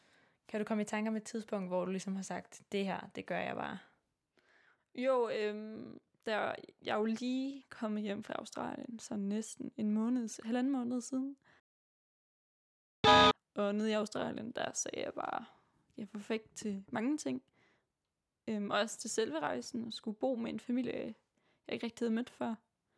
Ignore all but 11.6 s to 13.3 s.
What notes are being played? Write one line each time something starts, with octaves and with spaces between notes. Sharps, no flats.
A4 D#5 G#5 B5 D#6